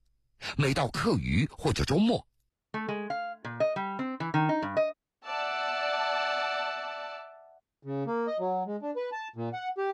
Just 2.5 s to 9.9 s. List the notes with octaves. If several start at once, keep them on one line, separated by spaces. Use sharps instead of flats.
A3
G#3
F5
A#2
D#5
G3
C4
E3
D#3
D#4
G2
D#5
D5 E5 F#5 A5
C#3
A#3
D#5
F#3
G#3
D4
B4
A5
A#2
F#5
G4